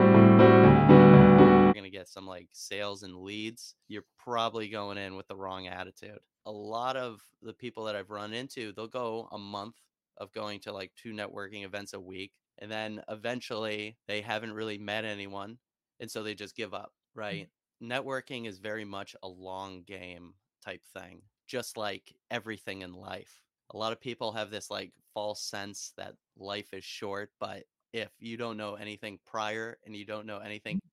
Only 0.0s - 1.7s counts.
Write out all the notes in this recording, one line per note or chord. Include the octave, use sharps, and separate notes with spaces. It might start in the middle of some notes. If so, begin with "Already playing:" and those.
Already playing: A2 G3 C4 F#4
A2
G3 C4 F#4
D2
D3 G3 B3 F#4
D2
D3 G3 B3 F#4